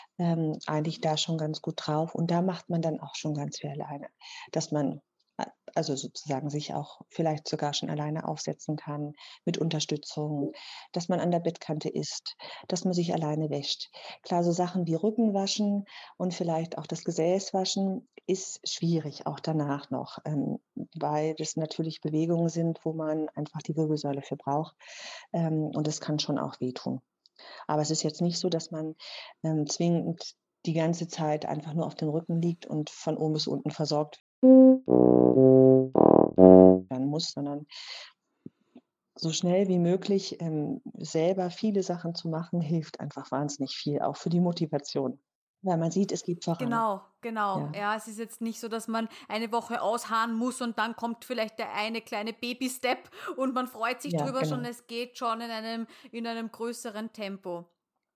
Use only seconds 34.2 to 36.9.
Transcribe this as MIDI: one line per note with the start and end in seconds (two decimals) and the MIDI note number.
34.43 34.72 60
34.88 35.30 35
35.35 35.81 48
35.95 36.21 27
36.38 36.72 42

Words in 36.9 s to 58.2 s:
werden muss, sondern so schnell wie möglich ähm, selber viele Sachen zu machen, hilft einfach wahnsinnig viel, auch für die Motivation. Weil man sieht, es gibt voran. Genau, genau. Ja. ja. es ist jetzt nicht so, dass man eine Woche ausharren muss und dann kommt vielleicht der eine kleine Baby-Step und man freut sich ja, drüber, genau. sondern es geht schon in einem, in einem größeren Tempo.